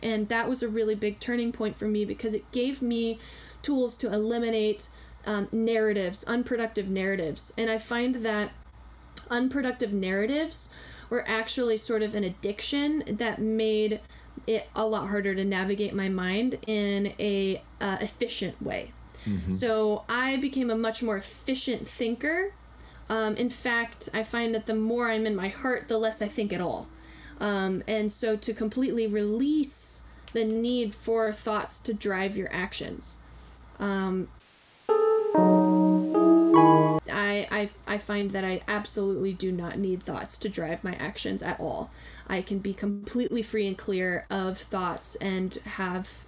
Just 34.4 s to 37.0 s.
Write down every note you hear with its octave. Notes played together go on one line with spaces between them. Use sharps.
G#4 A4
F#3 D#4
E4 G#4
D#3 G#5 B5 C#6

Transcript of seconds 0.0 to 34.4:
and that was a really big turning point for me because it gave me tools to eliminate um, narratives, unproductive narratives. And I find that unproductive narratives were actually sort of an addiction that made it a lot harder to navigate my mind in a uh, efficient way. So I became a much more efficient thinker. Um, in fact, I find that the more I'm in my heart, the less I think at all. Um, and so to completely release the need for thoughts to drive your actions. Um,